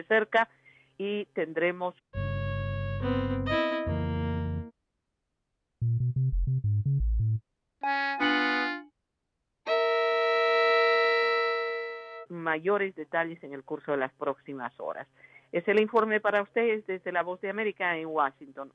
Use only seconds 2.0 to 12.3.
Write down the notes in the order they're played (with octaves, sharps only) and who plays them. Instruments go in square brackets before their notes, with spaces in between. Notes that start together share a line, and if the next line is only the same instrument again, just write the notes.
[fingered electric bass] G1 G2 C#3 [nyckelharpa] C#5
[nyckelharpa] B3 C4
E4 D#5
[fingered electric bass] F2 C#3 E3 [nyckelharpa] A#3
[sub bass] A#2
B2
C3
F1
C3
G#2
C#3
A1
A2
[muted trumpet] C#4 [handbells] G#5
[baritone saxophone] B3 [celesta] D4 C#7 F#7 [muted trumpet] F4
[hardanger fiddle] A#4 E5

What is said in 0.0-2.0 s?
cerca y tendremos